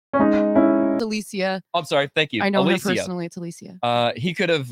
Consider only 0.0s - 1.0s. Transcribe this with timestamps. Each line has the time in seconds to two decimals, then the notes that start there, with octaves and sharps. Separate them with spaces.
0.13 C#4
0.19 G#3 D#4
0.55 C#4 E4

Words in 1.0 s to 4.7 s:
Alicia. I'm sorry. Thank you. I know Alicia. her personally. It's Alicia. Uh, he could have